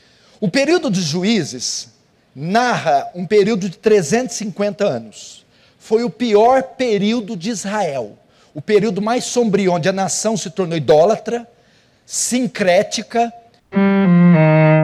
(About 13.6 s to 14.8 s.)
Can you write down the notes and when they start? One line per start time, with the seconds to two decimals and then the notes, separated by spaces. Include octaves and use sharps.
13.74 G3
14.05 F3
14.35 D#3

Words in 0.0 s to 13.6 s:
O período dos juízes narra um período de 350 anos. Foi o pior período de Israel, o período mais sombrio, onde a nação se tornou idólatra, sincrética